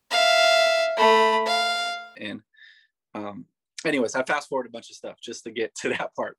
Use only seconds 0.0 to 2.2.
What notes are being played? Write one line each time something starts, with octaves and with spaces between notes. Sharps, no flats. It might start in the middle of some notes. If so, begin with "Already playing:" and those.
E5 F5
A3 B5
F5